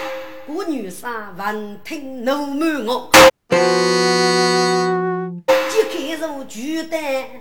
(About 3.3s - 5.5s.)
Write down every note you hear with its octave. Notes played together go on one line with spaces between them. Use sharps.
F3 B3 F#4 C5